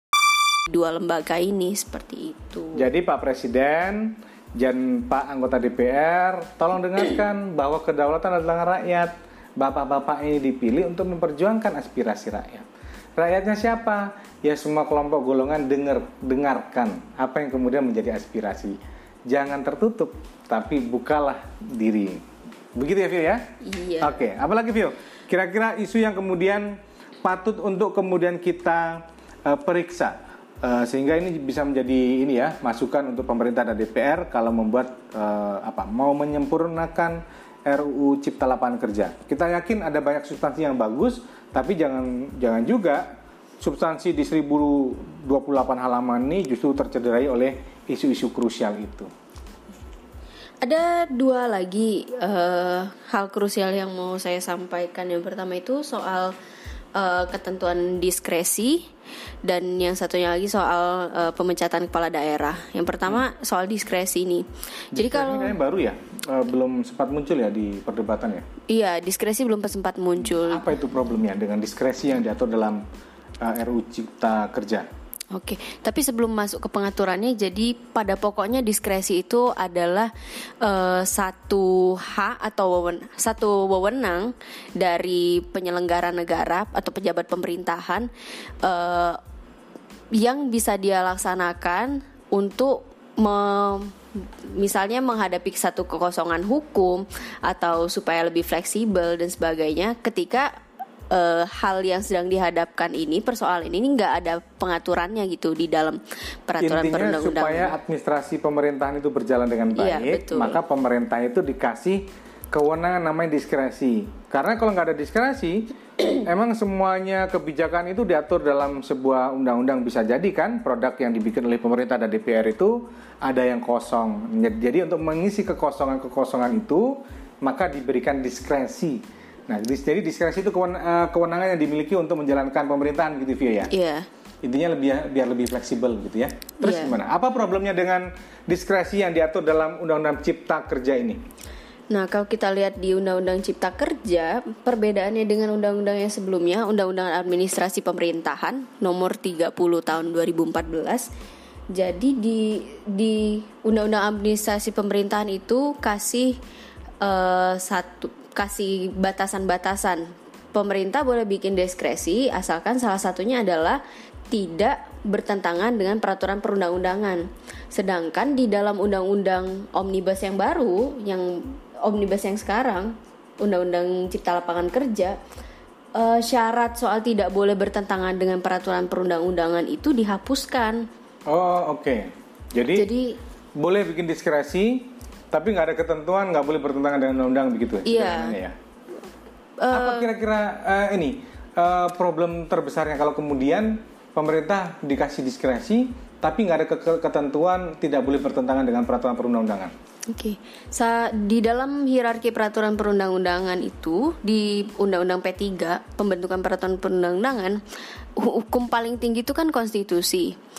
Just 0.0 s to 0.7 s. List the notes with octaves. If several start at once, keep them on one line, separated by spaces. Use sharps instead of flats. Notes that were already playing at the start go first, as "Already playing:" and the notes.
D6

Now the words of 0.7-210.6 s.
dua lembaga ini seperti itu. Jadi Pak Presiden dan Pak anggota DPR, tolong dengarkan bahwa kedaulatan adalah rakyat. Bapak-bapak ini dipilih untuk memperjuangkan aspirasi rakyat. Rakyatnya siapa? Ya semua kelompok golongan dengar dengarkan apa yang kemudian menjadi aspirasi. Jangan tertutup, tapi bukalah diri. Begitu ya, Vio ya? Iya. Oke, apalagi Vio? Kira-kira isu yang kemudian patut untuk kemudian kita eh, periksa Eh, sehingga ini bisa menjadi ini ya masukan untuk pemerintah dan DPR kalau membuat eh, apa mau menyempurnakan RUU Cipta Lapangan Kerja. Kita yakin ada banyak substansi yang bagus, tapi jangan jangan juga substansi di 1028 halaman ini justru tercederai oleh isu-isu krusial itu. Ada dua lagi eh, hal krusial yang mau saya sampaikan. Yang pertama itu soal eh, ketentuan diskresi dan yang satunya lagi soal eh, pemecatan kepala daerah. Yang pertama soal diskresi ini. Jadi Ini kalau kayaknya baru ya, eh, belum sempat muncul ya di perdebatan ya. iya diskresi belum sempat muncul. Apa itu problemnya dengan diskresi yang diatur dalam eh, RUU Cipta Kerja? Oke, tapi sebelum masuk ke pengaturannya, jadi pada pokoknya diskresi itu adalah eh, satu hak atau wewen, satu wewenang dari penyelenggara negara atau pejabat pemerintahan eh, yang bisa dia laksanakan untuk me- misalnya menghadapi satu kekosongan hukum atau supaya lebih fleksibel dan sebagainya ketika eh, hal yang sedang dihadapkan ini persoalan ini nggak ada pengaturannya gitu di dalam peraturan Intinya perundang-undangan. supaya administrasi pemerintahan itu berjalan dengan Iya, baik, betul. maka pemerintah itu dikasih kewenangan namanya diskresi. Karena kalau nggak ada diskresi, emang semuanya kebijakan itu diatur dalam sebuah undang-undang bisa jadi kan produk yang dibikin oleh pemerintah dan DPR itu ada yang kosong. Jadi untuk mengisi kekosongan-kekosongan itu maka diberikan diskresi. Nah, jadi diskresi itu kewen- eh, kewenangan yang dimiliki untuk menjalankan pemerintahan gitu Vio ya. Iya. Intinya lebih biar lebih fleksibel gitu ya. Terus Iya. gimana? Apa problemnya dengan diskresi yang diatur dalam Undang-Undang Cipta Kerja ini? Nah, kalau kita lihat di Undang-Undang Cipta Kerja, perbedaannya dengan undang-undang yang sebelumnya, Undang-Undang Administrasi Pemerintahan Nomor 30 Tahun 2014. Jadi di di Undang-Undang Administrasi Pemerintahan itu kasih eh, satu kasih batasan-batasan. Pemerintah boleh bikin diskresi asalkan salah satunya adalah tidak bertentangan dengan peraturan perundang-undangan. Sedangkan di dalam undang-undang omnibus yang baru, yang omnibus yang sekarang, undang-undang Cipta Lapangan Kerja, eh, syarat soal tidak boleh bertentangan dengan peraturan perundang-undangan itu dihapuskan. Oh, oke. Jadi, Jadi boleh bikin diskresi, tapi nggak ada ketentuan nggak boleh bertentangan dengan undang-undang begitu ya? Iya. ya? Apa kira-kira eh, ini eh, problem terbesarnya kalau kemudian pemerintah dikasih diskresi, tapi nggak ada ke- ketentuan tidak boleh bertentangan dengan peraturan perundang-undangan? Oke, Sa- di dalam hierarki peraturan perundang-undangan itu di Undang-Undang P3 pembentukan peraturan perundang-undangan hu- hukum paling tinggi itu kan konstitusi.